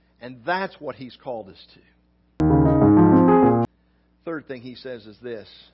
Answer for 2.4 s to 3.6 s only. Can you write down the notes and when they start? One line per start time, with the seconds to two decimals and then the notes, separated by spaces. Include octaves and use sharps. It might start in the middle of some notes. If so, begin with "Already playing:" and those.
Already playing: D#2
2.50 C#3
2.65 D#4
2.82 G#2
2.97 F3
3.12 C4
3.28 G#4
3.43 A#2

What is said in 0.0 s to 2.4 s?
And that's what he's called us to.